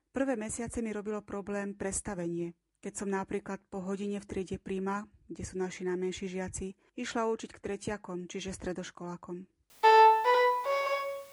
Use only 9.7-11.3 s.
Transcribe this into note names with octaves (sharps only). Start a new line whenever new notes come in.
A4
B4
C#5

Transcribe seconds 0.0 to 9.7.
Prvé mesiace mi robilo problém prestavenie. Keď som napríklad po hodine v triede príjma, kde sú naši najmenší žiaci, išla učiť k tretiakom, čiže stredoškolákom.